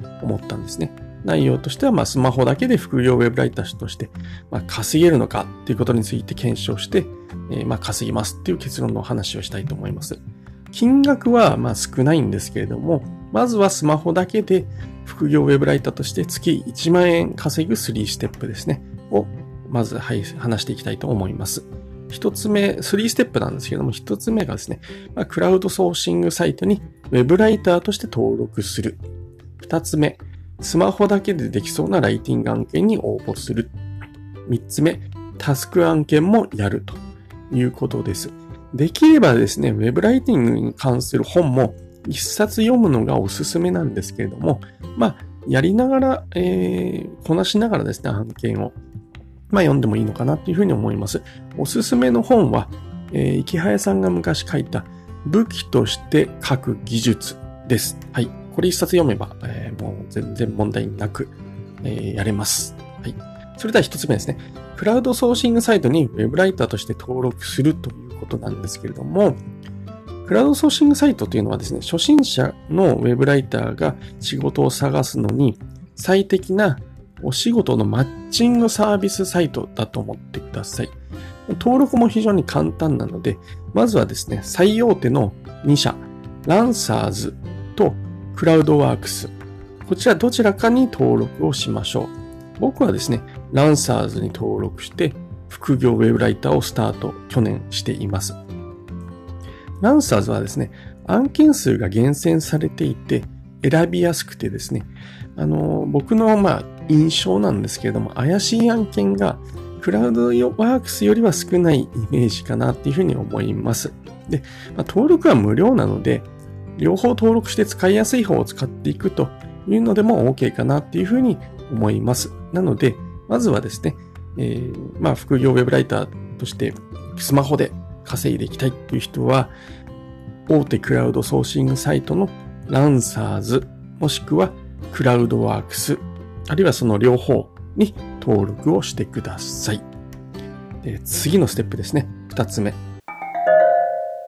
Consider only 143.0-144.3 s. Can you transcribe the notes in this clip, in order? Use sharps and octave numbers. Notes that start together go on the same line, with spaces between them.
G#5
G5
F5
C5 D#5
C#5 F5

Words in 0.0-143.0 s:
思ったんですね。内容としては、まあ、スマホだけで副業ウェブライターとして、まあ、稼げるのかっていうことについて検証して、えー、まあ、稼ぎますっていう結論の話をしたいと思います。金額は、まあ、少ないんですけれども、まずはスマホだけで 副業ウェブライターとして月1万円稼ぐ3ステップですね。を、まず、はい、話していきたいと思います。一つ目、3ステップなんですけども、一つ目がですね、まあ、クラウドソーシングサイトにウェブライターとして登録する。二つ目、スマホだけでできそうなライティング案件に応募する。三つ目、タスク案件もやるということです。できればですね、ウェブライティングに関する本も一冊読むのがおすすめなんですけれども、まあ、やりながら、えー、こなしながらですね、案件を、まあ、読んでもいいのかなっていうふうに思います。おすすめの本は、えー、池早さんが昔書いた武器として書く技術です。はい。これ一冊読めば、えー、もう全然問題なく、えー、やれます。はい。それでは一つ目ですね。クラウドソーシングサイトに Web ライターとして登録するということなんですけれども、クラウドソーシングサイトというのはですね、初心者の Web ライターが仕事を探すのに 最適なお仕事のマッチングサービスサイトだと思ってください。登録も非常に簡単なので、まずはですね、最大手の 2社、ランサーズとクラウドワークス。こちらどちらかに登録をしましょう。僕はですね、ランサーズに登録して、副業ウェブライターをスタート、去年しています。ランサーズはですね、案件数が厳選されていて、選びやすくてですね、あの、僕のまあ印象なんですけれども、怪しい案件がクラウドワークスよりは少ないイメージかなっていうふうに思います。で、まあ、登録は無料なので、両方登録して使いやすい方を使っていくと いうのでも OK かなっていうふうに 思います。なので、まずはですね、えー、まあ、副業ウェブライターとしてスマホで稼いでいきたいっていう人は、大手クラウドソーシングサイトのランサーズ、もしくはクラウドワークス、あるいはその両方に登録をしてください。で次のステップですね。二つ目。